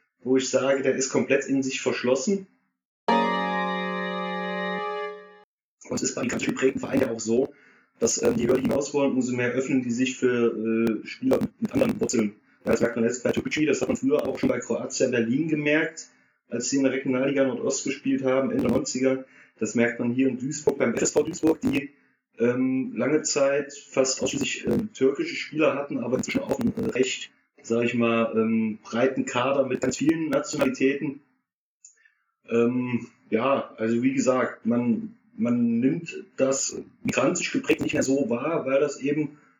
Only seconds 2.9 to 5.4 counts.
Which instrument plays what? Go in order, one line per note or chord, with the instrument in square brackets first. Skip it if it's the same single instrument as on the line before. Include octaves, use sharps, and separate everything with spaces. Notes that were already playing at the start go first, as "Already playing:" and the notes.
[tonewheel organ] F#3 C5 A#6 [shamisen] A#3 C#4 [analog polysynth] G#4 D5 [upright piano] A#5